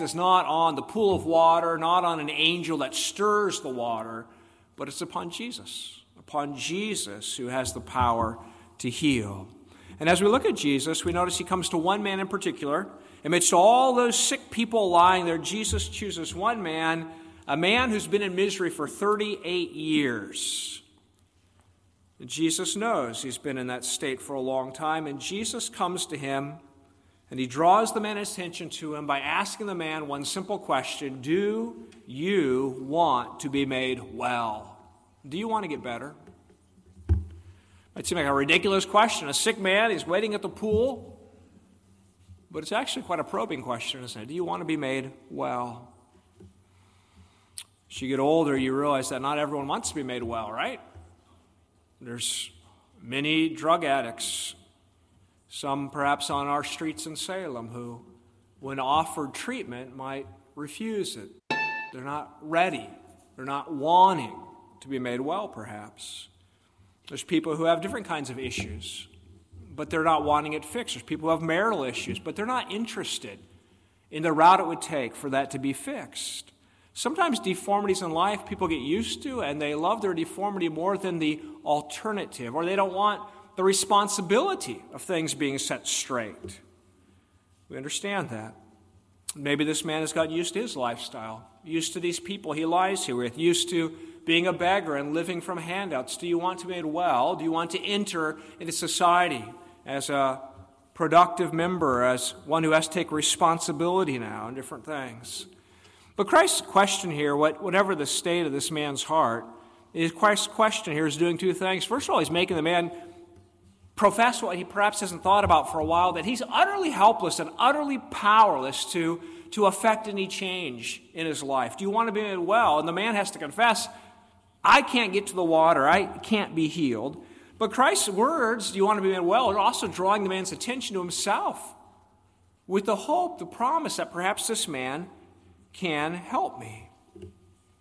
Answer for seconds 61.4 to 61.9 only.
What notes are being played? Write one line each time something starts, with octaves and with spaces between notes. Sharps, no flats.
A5